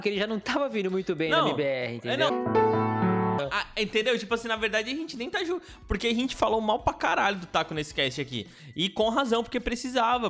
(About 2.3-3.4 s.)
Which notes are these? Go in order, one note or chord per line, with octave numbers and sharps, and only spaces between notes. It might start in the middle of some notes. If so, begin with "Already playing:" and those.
Already playing: A3 B3 F#4
A2
A4
A2
F#3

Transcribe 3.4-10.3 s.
não, a- entendeu? Tipo assim, na verdade a gente nem tá junto. Porque a gente falou mal pra caralho do Taco nesse cast aqui. E com razão, porque precisava.